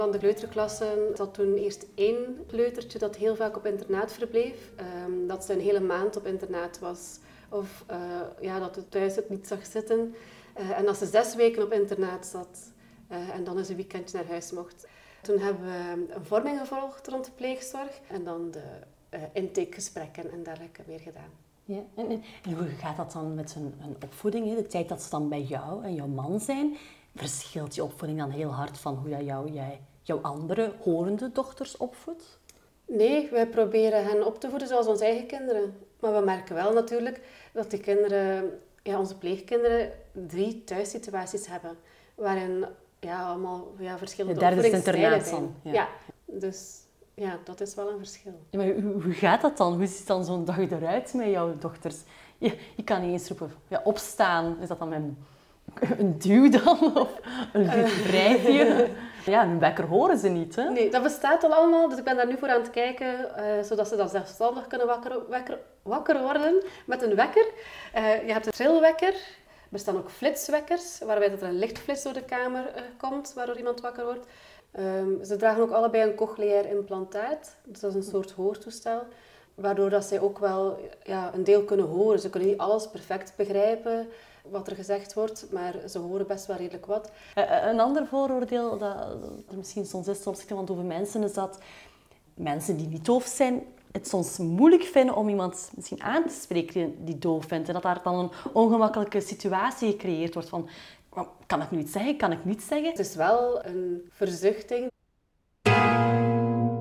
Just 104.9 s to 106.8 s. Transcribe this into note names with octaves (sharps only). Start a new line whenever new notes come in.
A#2 B3 G#4